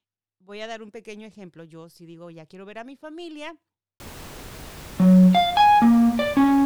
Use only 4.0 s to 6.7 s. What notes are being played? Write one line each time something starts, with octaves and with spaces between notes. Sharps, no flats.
F#3
F5
G#5
A#3
D5
C#4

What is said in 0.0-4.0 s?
voy a dar un pequeño ejemplo. Yo si digo, ya quiero ver a mi familia,